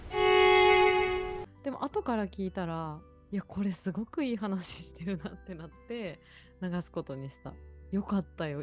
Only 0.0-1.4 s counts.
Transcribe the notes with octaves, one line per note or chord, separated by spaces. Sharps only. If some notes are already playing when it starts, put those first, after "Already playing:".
F#4 G#4